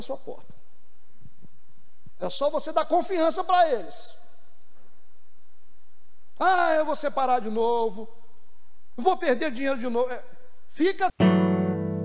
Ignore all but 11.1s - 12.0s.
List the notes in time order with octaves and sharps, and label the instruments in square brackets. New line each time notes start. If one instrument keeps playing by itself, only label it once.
[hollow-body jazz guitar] G2 E3 A3 E4 [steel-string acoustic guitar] F#3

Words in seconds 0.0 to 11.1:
sua porta. É só você dar confiança para eles. Ah, eu vou separar de novo. Vou perder dinheiro de novo. É, fica